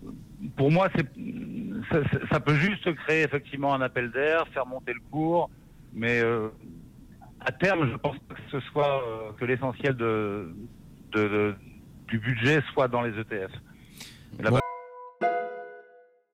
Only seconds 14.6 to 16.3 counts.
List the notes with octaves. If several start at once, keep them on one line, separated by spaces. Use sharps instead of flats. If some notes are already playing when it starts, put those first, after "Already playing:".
Already playing: B4 F5 B5
G#4 B4 F5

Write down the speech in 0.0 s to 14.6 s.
pour moi, c'est ça, ça- peut juste créer effectivement un appel d'air, faire monter le cours, mais euh, à terme, je pense pas que ce soit euh, que l'essentiel de, de, de- du budget soit dans les ETF. Et la Ouais.